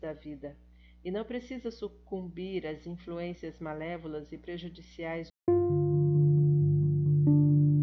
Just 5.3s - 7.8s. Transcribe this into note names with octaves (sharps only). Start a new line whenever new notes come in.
G2 F4
D3
D3
D3
D3
G2
D3
D3
D3 D4
D3